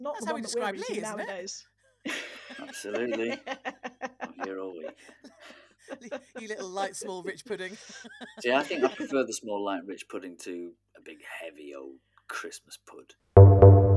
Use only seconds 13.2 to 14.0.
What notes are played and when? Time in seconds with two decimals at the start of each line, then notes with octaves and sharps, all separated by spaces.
13.37 G2
13.62 G2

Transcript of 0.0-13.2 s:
not That's the how one we that we're describe Lee, isn't it? nowadays. Absolutely. I'm here all week. you little light, small, rich pudding. See, I think I prefer the small, light, rich pudding to a big, heavy old Christmas pud.